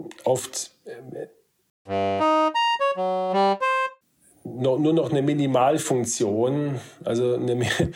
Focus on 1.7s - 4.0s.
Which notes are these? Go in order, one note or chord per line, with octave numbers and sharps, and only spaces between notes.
G2
D#4
A#5
C#5
F#3
G3
C5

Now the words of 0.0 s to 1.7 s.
oft äh,